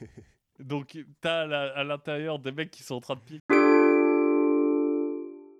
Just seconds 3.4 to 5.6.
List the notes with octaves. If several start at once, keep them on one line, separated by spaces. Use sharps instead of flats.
D4 F4 G4 A4 D7